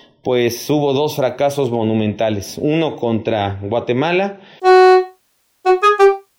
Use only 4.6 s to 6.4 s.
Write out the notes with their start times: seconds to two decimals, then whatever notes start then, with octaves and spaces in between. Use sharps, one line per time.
4.65 F#4
5.66 F#4
5.83 G#4
6.00 G4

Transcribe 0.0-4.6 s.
pues hubo dos fracasos monumentales. Uno contra Guatemala